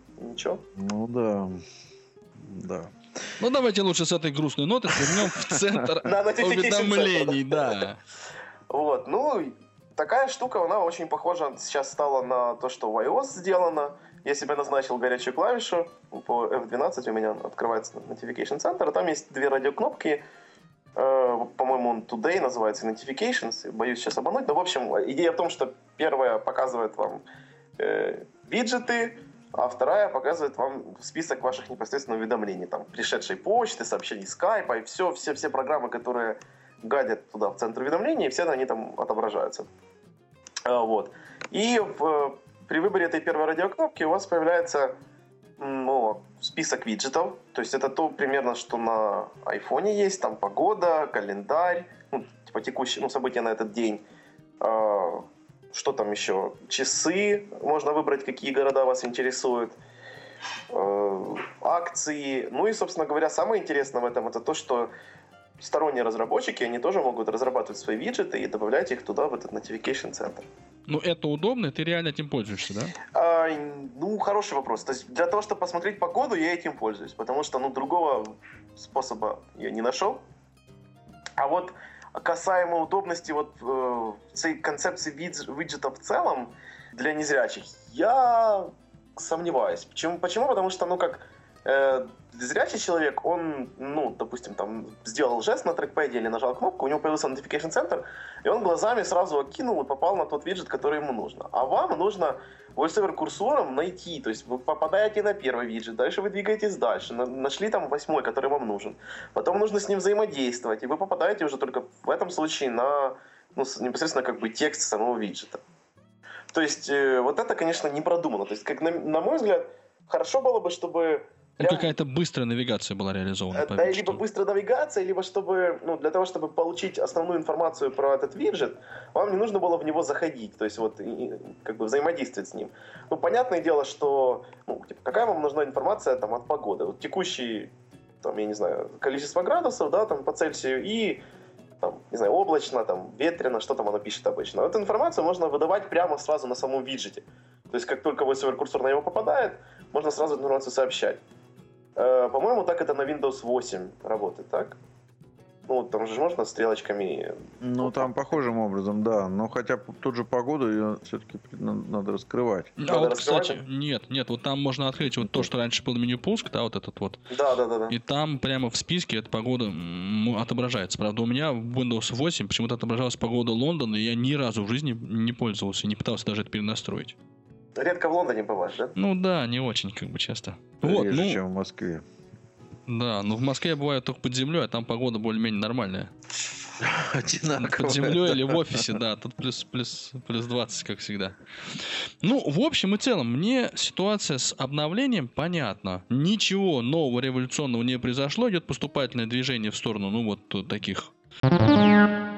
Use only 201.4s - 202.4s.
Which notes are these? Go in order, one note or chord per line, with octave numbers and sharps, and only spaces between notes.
C3
F3
A2
D4
G#3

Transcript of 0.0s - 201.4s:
Ничего. Ну, да. Да. Ну, давайте лучше с этой грустной ноты вернем в центр уведомлений, да. Вот, ну, такая штука, она очень похожа сейчас стала на то, что в iOS сделано. Я себе назначил горячую клавишу, по F12 у меня открывается Notification Center, там есть две радиокнопки, Э, по-моему, он Today называется, Notifications, боюсь сейчас обмануть, но, в общем, идея в том, что первая показывает вам э, виджеты, а вторая показывает вам список ваших непосредственно уведомлений, там, пришедшей почты, сообщений скайпа, и все, все, все программы, которые гадят туда, в центр уведомлений, и все они там отображаются. А, Вот. И в- при выборе этой первой радиокнопки у вас появляется ну, список виджетов. То есть это то примерно, что на айфоне есть. Там погода, календарь, ну, типа текущие ну, события на этот день. А, Что там еще? Часы. Можно выбрать, какие города вас интересуют. Э, Акции. Ну и, собственно говоря, самое интересное в этом это то, что сторонние разработчики, они тоже могут разрабатывать свои виджеты и добавлять их туда, в этот Notification Center. Ну, это удобно, ты реально этим пользуешься, да? А, ну, хороший вопрос. То есть для того, чтобы посмотреть погоду, я этим пользуюсь, потому что, ну, другого способа я не нашел. А вот касаемо удобности вот э, концепции видж- виджета в целом для незрячих, я сомневаюсь. Почему? Почему? Потому что, ну, как э, зрячий человек, он, ну, допустим, там сделал жест на трекпэде или нажал кнопку, у него появился notification центр, и он глазами сразу окинул и попал на тот виджет, который ему нужно. А вам нужно voiceover курсором найти, то есть вы попадаете на первый виджет, дальше вы двигаетесь дальше, на- нашли там восьмой, который вам нужен. Потом нужно с ним взаимодействовать, и вы попадаете уже только в этом случае на ну, непосредственно как бы текст самого виджета. То есть э, вот это, конечно, не продумано. То есть, как на, на мой взгляд, хорошо было бы, чтобы Ну, какая-то быстрая навигация была реализована. Э, Да, либо быстрая навигация, либо чтобы, ну, для того, чтобы получить основную информацию про этот виджет, вам не нужно было в него заходить, то есть вот и, как бы взаимодействовать с ним. Ну, понятное дело, что, ну, типа, какая вам нужна информация там от погоды? Вот текущий, там, я не знаю, количество градусов, да, там по Цельсию и там, не знаю, облачно, там, ветрено, что там оно пишет обычно. Эту информацию можно выдавать прямо сразу на самом виджете. То есть, как только voiceover курсор на него попадает, можно сразу эту информацию сообщать. Э, По-моему, так это на Windows 8 работает, так? Ну, там же можно стрелочками. Ну, там похожим образом, да. Но хотя тут же погоду ее все-таки надо раскрывать. А Надо вот, раскрывать? кстати, нет, нет, вот там можно открыть вот то, что раньше был меню пуск, да, вот этот вот. Да, да, да, да. И там прямо в списке эта погода отображается. Правда, у меня в Windows 8 почему-то отображалась погода Лондона, и я ни разу в жизни не пользовался, не пытался даже это перенастроить. Редко в Лондоне бываешь, да? Ну да, не очень, как бы часто. Вот, Реже, ну, чем в Москве. да, но в Москве я бываю только под землей, а там погода более-менее нормальная. Одинаково. Под землей или в офисе, да, тут плюс, плюс, плюс 20, как всегда. Ну, в общем и целом, мне ситуация с обновлением понятна. Ничего нового революционного не произошло, идет поступательное движение в сторону, ну, вот таких